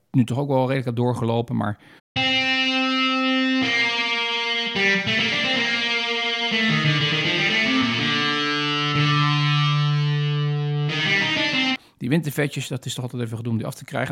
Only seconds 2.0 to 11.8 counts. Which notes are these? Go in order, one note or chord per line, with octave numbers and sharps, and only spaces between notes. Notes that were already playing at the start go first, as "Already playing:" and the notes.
C4
A#3
G3
A3
A#3
D4
C4
A#3
A3
D#3
D3
D3
D#3
F3
G3
A3
C3
A#2
D3
D3
D#3
G3
D#4
D4
C4